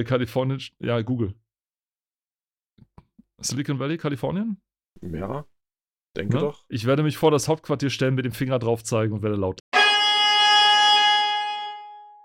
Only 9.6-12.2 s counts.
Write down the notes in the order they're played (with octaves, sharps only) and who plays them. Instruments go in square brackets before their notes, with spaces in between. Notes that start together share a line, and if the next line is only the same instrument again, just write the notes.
[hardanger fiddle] G#4 G#5